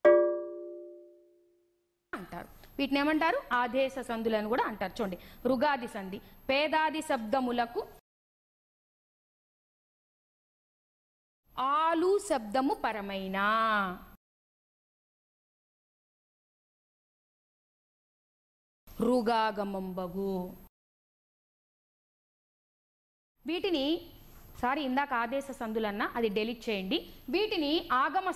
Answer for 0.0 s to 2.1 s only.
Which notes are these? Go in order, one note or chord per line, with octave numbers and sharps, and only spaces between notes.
F4 G#4 D5 D6